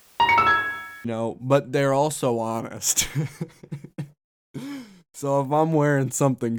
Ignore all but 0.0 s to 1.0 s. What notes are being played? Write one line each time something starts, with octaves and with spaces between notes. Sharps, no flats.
A#5
C#7
E6
G#6